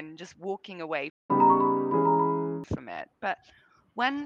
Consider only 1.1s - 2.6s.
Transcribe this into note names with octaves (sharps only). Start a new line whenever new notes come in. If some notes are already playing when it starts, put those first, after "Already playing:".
C#3 G3 B3 D#4 G4 B5
A#5
C#6
B5
E3 G#3 C#4 G#4 B5
A#5
B5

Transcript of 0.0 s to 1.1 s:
and just walking away